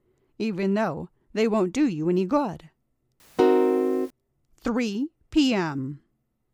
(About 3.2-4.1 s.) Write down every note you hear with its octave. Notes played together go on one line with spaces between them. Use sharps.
C4 D#4 F#4 A#4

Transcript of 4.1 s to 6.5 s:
3 p.m.